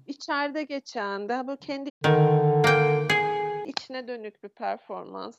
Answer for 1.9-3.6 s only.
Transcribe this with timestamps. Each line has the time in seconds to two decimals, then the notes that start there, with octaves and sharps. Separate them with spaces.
2.04 D3 D#3
2.64 A#3 G5
3.10 G#4